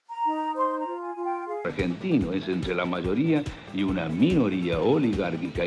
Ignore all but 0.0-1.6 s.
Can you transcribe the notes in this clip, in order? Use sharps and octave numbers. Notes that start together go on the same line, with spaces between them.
A#5
D#4
C5 C6
A#5
F4
G#5
F4
G5
G#4 F5